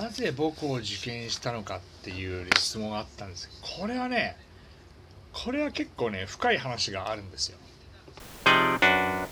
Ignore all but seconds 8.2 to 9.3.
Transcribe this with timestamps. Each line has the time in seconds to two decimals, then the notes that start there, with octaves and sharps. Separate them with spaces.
8.46 C3 F3 D#4 G#4 D5 G5
8.82 F#2 D4 F#4 B4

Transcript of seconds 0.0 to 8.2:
なぜ母校を受験したのかっていう質問があったんですこれはねこれは結構ね深い話があるんですよ。